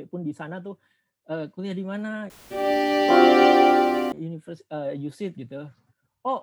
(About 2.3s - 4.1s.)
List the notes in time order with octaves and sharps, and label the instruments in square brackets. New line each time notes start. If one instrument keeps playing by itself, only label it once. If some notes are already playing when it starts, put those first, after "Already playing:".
[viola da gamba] D4 G4 D5
[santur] C4 F4 F#4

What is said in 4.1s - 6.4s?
University uh, USyd gitu oh